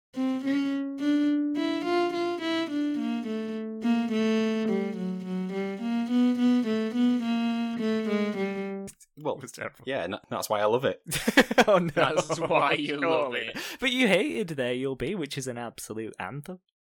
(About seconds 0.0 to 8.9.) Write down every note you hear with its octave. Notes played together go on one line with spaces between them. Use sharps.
C4
C#4
D4
E4
F4
F4
E4
D4
A#3
A3
A#3
A3
G3
F#3
F#3
G3
A#3
B3
B3
A3
B3
A#3
A3
G#3
G3